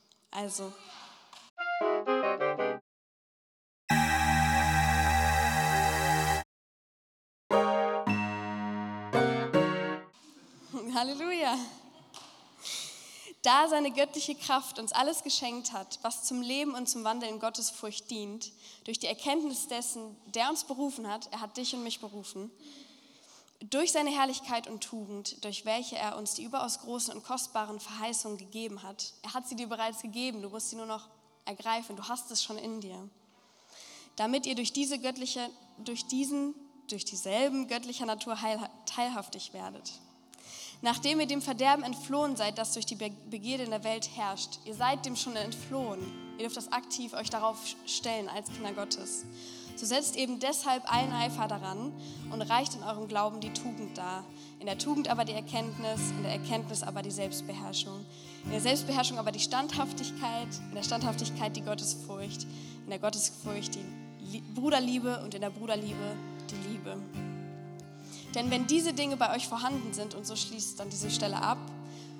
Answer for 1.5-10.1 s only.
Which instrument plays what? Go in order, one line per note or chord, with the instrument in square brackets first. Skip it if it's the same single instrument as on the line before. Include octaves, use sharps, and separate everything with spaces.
[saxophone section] F5
G#3 E4 F#4
C4 G#4
G3 C4 F#4 C5 C#5 D#5
D3 G4 C5
C3 G#3 B3 D4 G4
[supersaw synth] D#2 G5 G#5 A#6 B6 E7
[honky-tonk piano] G#3 A#4 C#5 D#5 G5
G#2 E7
C3 A#3 F#5
D#3 F#3 C#5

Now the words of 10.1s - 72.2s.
Halleluja da seine göttliche Kraft uns alles geschenkt hat, was zum Leben und zum Wandel in Gottes Furcht dient, durch die Erkenntnis dessen, der uns berufen hat, er hat dich und mich berufen, durch seine Herrlichkeit und Tugend, durch welche er uns die überaus großen und kostbaren Verheißungen gegeben hat. Er hat sie dir bereits gegeben, du musst sie nur noch ergreifen, du hast es schon in dir. Damit ihr durch diese göttliche, durch diesen, durch dieselben göttlicher Natur teilhaftig werdet nachdem ihr dem Verderben entflohen seid, das durch die Begierde in der Welt herrscht. Ihr seid dem schon entflohen. Ihr dürft das aktiv euch darauf stellen als Kinder Gottes. So setzt eben deshalb allen Eifer daran und reicht in eurem Glauben die Tugend dar. In der Tugend aber die Erkenntnis, in der Erkenntnis aber die Selbstbeherrschung. In der Selbstbeherrschung aber die Standhaftigkeit, in der Standhaftigkeit die Gottesfurcht, in der Gottesfurcht die Bruderliebe und in der Bruderliebe die Liebe. Denn wenn diese Dinge bei euch vorhanden sind, und so schließt dann diese Stelle ab,